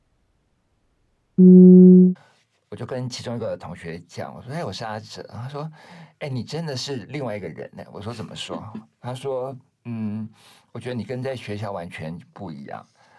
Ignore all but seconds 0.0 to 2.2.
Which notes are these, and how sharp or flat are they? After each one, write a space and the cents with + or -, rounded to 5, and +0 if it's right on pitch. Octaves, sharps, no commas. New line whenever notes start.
F#3 -20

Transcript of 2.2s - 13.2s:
我就跟其中一个同学讲，我说：“哎，我是阿哲。”他说：“哎，你真的是另外一个人呢。”我说：“怎么说？”他说：“嗯，我觉得你跟在学校完全不一样。